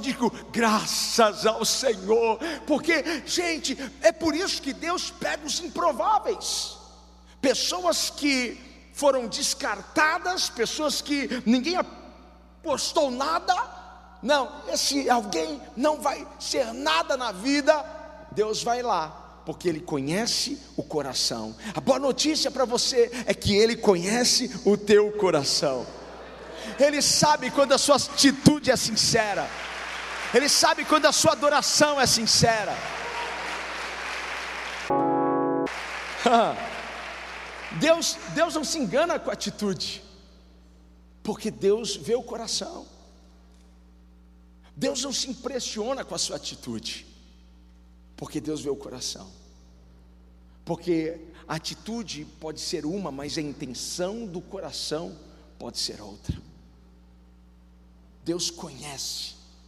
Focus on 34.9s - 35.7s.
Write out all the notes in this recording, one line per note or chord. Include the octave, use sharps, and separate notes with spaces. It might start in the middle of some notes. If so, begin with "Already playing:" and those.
Already playing: C#3 E3 B3 F#4 G#4
E4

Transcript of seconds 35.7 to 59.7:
Deus, Deus não se engana com a atitude, porque Deus vê o coração. Deus não se impressiona com a sua atitude, porque Deus vê o coração. Porque a atitude pode ser uma, mas a intenção do coração pode ser outra. Deus conhece.